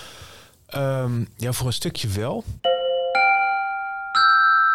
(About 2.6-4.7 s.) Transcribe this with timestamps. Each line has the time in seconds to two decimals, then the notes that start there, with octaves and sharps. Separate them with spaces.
2.64 C5 F5 F#7
3.15 G5 F6 D7
4.15 E6 F6 G6